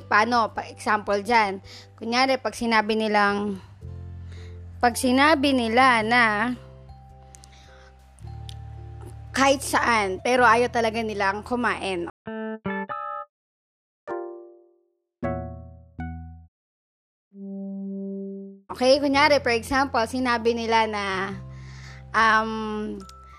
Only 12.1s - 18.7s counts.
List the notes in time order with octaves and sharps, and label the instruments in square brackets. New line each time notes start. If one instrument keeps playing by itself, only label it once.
[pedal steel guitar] A3
G3 A4 A5
D5 G#5 D#6 E6
[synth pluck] F4 G4 A#4 D5
E2 A#2 C#5 E5 F#5
E2 F#5
[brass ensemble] G3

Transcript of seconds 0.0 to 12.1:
Paano? Pa example dyan. Kunyari, pag sinabi nilang, pag sinabi nila na, kahit saan, pero ayaw talaga nilang kumain.